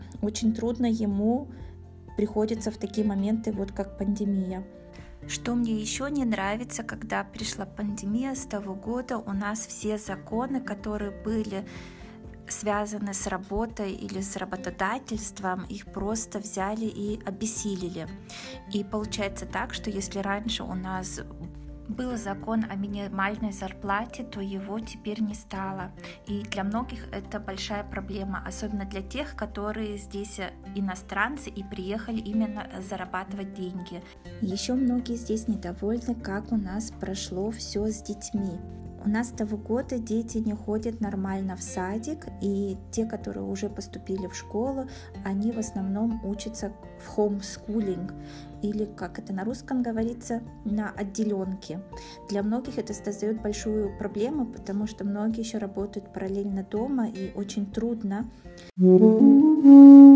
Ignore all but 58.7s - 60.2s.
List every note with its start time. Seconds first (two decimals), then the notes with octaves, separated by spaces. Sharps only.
58.78 F#3
58.99 A3
59.20 C#4
59.41 D#4
59.57 D#4
59.62 C#4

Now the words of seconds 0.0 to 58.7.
очень трудно ему приходится в такие моменты, вот как пандемия. Что мне еще не нравится, когда пришла пандемия с того года, у нас все законы, которые были связаны с работой или с работодательством, их просто взяли и обессилили. И получается так, что если раньше у нас был закон о минимальной зарплате, то его теперь не стало. И для многих это большая проблема, особенно для тех, которые здесь иностранцы и приехали именно зарабатывать деньги. Еще многие здесь недовольны, как у нас прошло все с детьми. У нас с того года дети не ходят нормально в садик, и те, которые уже поступили в школу, они в основном учатся в хоумскулинг, или, как это на русском говорится, на отделенке. Для многих это создает большую проблему, потому что многие еще работают параллельно дома, и очень трудно